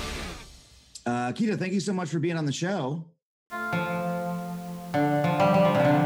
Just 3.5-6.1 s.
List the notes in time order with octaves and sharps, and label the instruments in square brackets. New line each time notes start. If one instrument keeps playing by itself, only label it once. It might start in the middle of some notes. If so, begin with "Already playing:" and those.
Already playing: [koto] A3 F4
F3
D3
F3
G3
G3
F3
C3
F3
D3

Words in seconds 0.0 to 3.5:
Uh, Akito, thank you so much for being on the show.